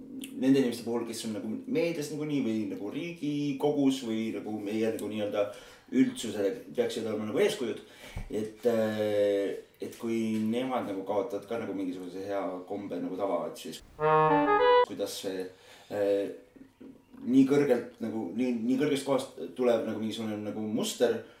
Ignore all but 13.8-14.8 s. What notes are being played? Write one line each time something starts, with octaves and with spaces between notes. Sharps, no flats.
D#3
D4
G#4
B4